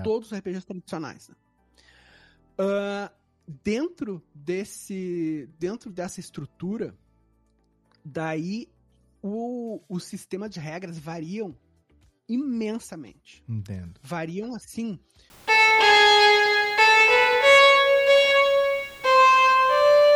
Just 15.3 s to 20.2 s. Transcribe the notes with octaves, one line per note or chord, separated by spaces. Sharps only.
A4
G#4
A4
B4
C#5
C#5
C5
D5